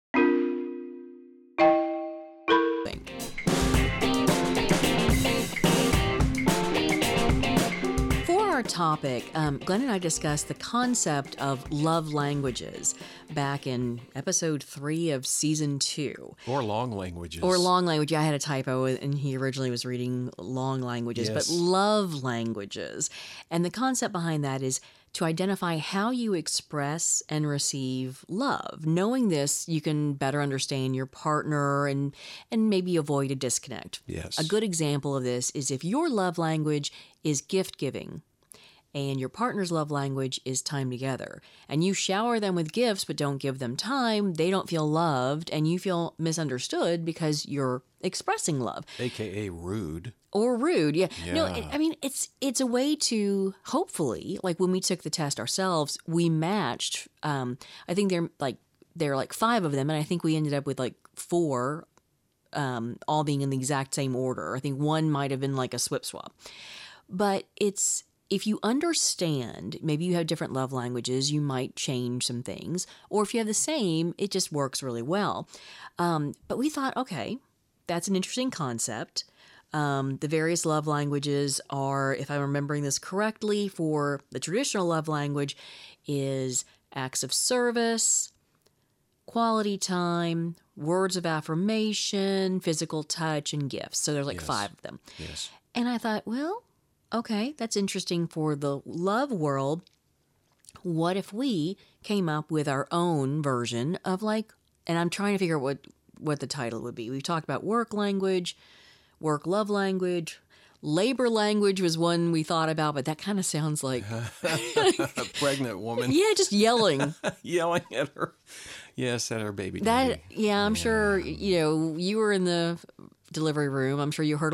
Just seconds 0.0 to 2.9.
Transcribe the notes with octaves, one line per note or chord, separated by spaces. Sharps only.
C4 D4 F4 A#4
E4 D#5 G5
E4 A4 A#4 B5